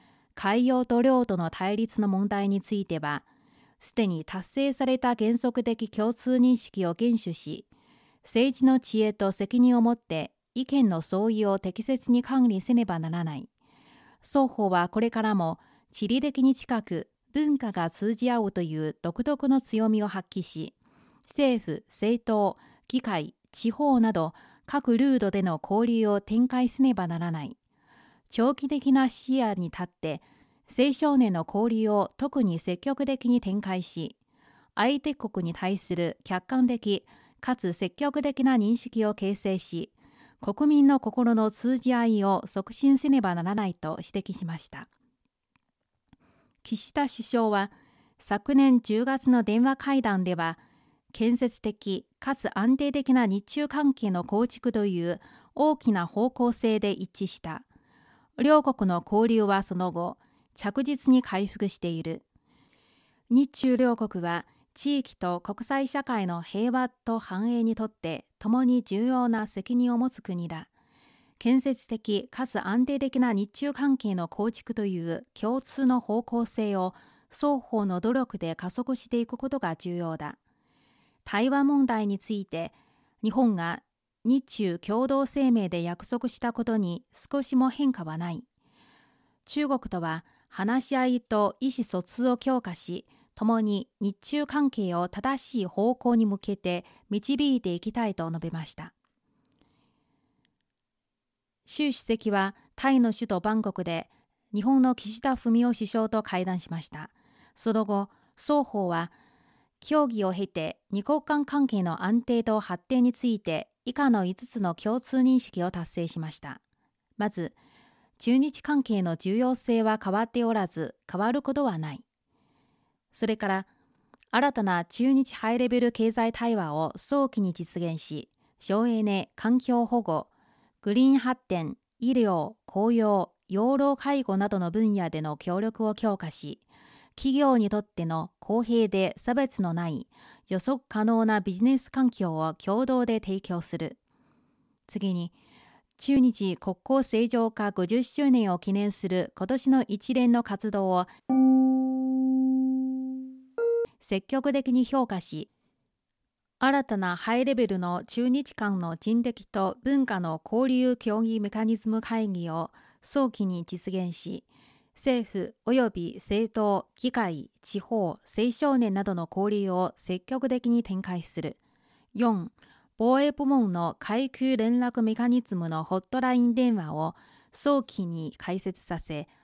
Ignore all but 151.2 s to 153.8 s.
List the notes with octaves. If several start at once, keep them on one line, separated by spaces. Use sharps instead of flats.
C4
A#4